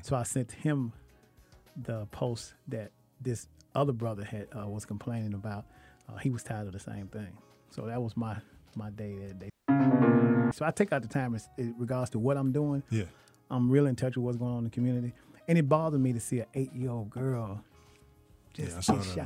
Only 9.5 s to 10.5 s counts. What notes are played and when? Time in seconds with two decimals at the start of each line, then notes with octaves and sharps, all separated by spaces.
9.68 C#3
9.79 C3
9.91 B2
10.02 A#2